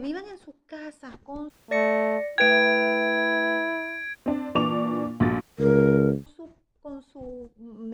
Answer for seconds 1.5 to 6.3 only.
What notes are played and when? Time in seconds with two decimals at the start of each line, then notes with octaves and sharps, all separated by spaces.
1.71 A3 D5 A#6 C#7
2.38 A3 E4 B4 G5 G#6 D7
4.26 C4 D4
4.55 A#2 E3 D4 C#6 D6 F7
5.20 A#1 A3 F#4 A6
5.59 C#2 A#4